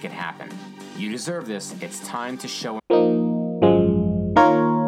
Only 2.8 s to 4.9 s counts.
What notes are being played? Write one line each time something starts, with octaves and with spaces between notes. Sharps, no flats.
F3 A#3 D#4
G#1 F#2 F3 G#3
D#3 A#3 F4 A#4 C#5